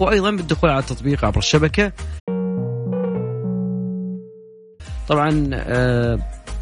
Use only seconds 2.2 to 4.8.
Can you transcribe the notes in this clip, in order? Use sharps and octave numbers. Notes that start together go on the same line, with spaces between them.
F#3 A#4
B2
F#3
B4
A#4
B2 A4
F#3